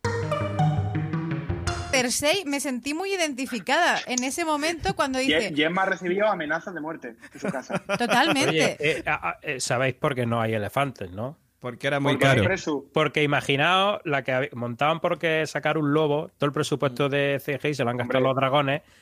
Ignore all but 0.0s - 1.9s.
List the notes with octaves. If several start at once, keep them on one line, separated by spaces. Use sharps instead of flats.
G#2 A#4
D#3
D5
G#2
D#3 F#5
G#2
D#3
E3
C#3
F2
F2 F5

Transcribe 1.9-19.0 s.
Cersei me sentí muy identificada en ese momento cuando dice, Gemma recibió amenazas de muerte en su casa. totalmente. Oye, eh, ah, eh, sabéis por qué no hay elefantes, ¿no? Porque era muy Porque caro. Porque imaginaos la que montaban porque sacar un lobo, todo el presupuesto de CGI se lo han gastado Hombre. los dragones.